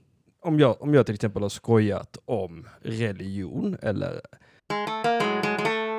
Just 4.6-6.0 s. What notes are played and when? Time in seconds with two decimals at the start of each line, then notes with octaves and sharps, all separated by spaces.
4.70 G#3
4.87 A3
5.04 A#3
5.20 A2 F#3 G#3
5.43 G#3
5.58 G#3
5.65 A3